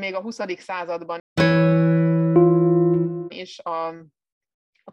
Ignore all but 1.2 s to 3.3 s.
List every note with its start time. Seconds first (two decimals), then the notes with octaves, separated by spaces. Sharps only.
1.37 E3 C#5
2.36 F4